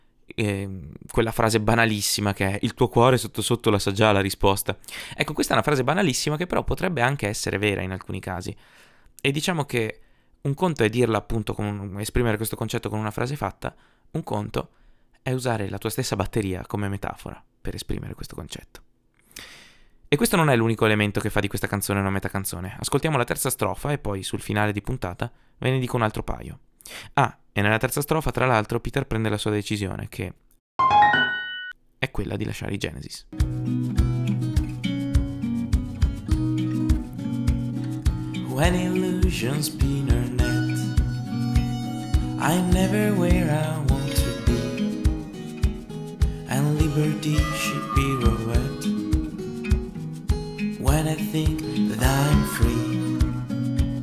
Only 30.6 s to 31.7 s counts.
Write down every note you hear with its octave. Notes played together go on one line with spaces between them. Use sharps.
C6
G#5
A#6
F#6